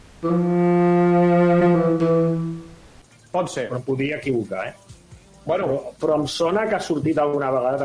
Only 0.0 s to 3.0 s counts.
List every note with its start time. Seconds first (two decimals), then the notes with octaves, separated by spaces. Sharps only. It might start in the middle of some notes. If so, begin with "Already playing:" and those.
0.23 E3
0.30 F3
1.61 F3
1.74 E3
2.01 E3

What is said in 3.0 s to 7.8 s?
pot ser. Però podria equivocar, eh? Bueno, Però, però em sona que ha sortit alguna vegada